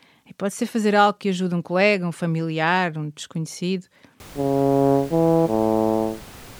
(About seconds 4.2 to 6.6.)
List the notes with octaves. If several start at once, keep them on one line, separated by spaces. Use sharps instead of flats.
C#3
E3
A2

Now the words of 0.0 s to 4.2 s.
E pode ser fazer algo que ajude um colega, um familiar, um desconhecido,